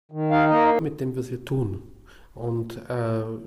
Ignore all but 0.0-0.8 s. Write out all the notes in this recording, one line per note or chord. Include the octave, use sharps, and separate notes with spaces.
D#3
D#4 F5
A#3 D#5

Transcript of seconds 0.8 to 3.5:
mit dem, was wir tun. Und äh,